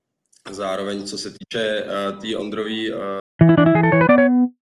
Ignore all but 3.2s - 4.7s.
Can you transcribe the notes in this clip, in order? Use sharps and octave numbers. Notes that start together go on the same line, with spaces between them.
E3
E4
E3 D4
E4
E3 G#4
A4
E3 C#5
B4
B3 D5
C#5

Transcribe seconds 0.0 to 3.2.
Zároveň, co se týče uh, té Ondrové uh,